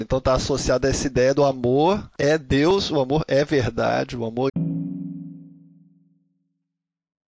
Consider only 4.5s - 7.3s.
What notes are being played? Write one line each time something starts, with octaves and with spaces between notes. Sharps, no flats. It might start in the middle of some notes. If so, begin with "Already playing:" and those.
E3 F#3 B3 C#4